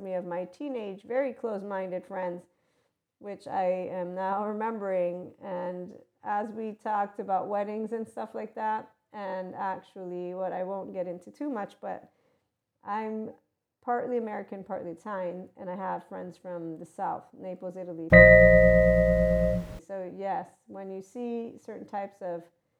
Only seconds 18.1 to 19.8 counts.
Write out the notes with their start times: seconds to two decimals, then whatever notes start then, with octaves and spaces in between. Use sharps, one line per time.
18.12 A#1 F3 C5 D#5 A#6 B6